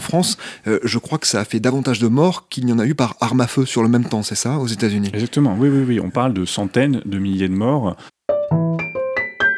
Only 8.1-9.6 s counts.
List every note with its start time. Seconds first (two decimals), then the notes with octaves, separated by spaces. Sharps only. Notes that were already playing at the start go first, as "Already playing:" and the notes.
8.29 D5
8.51 E3
8.79 D7
8.95 C5
9.17 B6
9.40 G6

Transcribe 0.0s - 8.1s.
France. je crois que ça a fait davantage de morts qu'il n'y en a eu par arme à feu sur le même temps, c'est ça, aux États-Unis? Exactement, oui, oui, oui. On parle de centaines de milliers de morts.